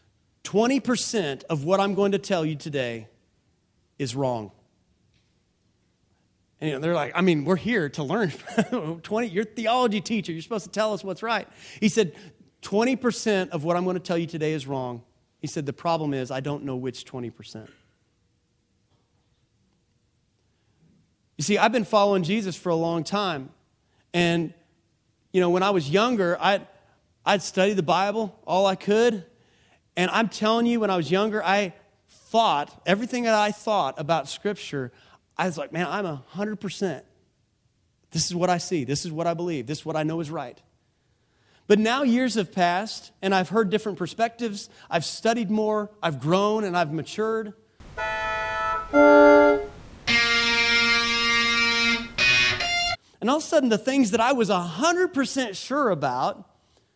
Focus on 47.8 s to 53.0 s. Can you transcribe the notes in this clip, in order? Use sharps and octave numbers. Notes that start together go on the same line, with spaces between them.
A4 B4 E5
D4 G#4 F5
A#3
F#4 D#5
F5